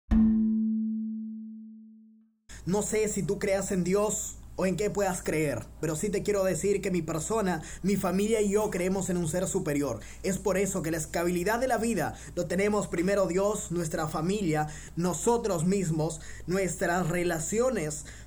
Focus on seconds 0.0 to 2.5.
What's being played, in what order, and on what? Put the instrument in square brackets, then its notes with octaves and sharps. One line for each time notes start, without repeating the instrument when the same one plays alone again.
[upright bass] A3 E4